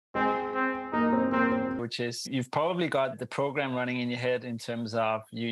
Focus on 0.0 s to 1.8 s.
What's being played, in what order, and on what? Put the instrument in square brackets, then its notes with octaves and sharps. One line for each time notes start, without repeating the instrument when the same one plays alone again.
[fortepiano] G#3 [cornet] C4
[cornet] C4
[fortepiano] A#3 [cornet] D#4
[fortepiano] C4
[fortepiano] A#3 [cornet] C4
[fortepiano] C4